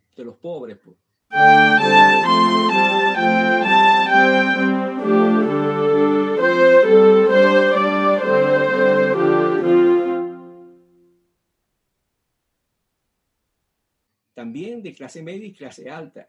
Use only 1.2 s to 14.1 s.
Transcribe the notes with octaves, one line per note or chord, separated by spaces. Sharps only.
D3 A3 D4 G5
D3 G3 C4 A5
F3 A3 C4 C6
G3 C4 A5
F3 A3 C4 G5
G3 C4 A5
G3 C4 G5
G3 C4
F3 A3 D4 G4
D3 G3 D4 A4
G3 D4
F3 C4 C5
G3 C4 A4
G3 D4 C5
G3 D4 D5
D3 G3 C4 C5
D3 G3 C4
D3 F3 D4 G4
F3 C4 F4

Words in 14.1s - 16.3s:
también de clase media y clase alta.